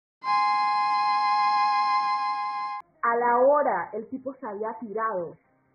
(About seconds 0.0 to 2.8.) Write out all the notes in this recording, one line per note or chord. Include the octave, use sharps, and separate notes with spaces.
G#5 C6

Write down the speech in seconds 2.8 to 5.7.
a la hora el tipo se había tirado